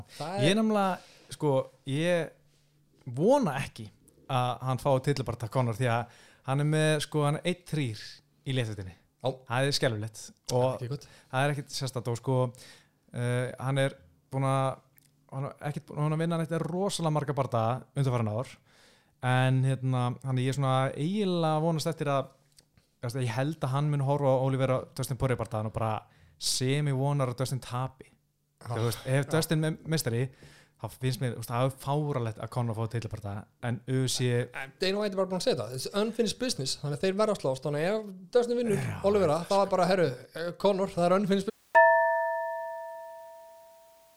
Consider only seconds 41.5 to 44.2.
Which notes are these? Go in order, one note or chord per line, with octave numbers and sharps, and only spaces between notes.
E5 A#5 A6